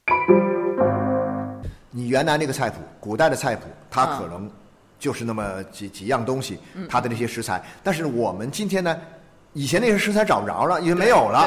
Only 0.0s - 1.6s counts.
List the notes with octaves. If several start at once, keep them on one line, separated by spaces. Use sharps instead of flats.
B5 D7
F3 G3
G#1 C4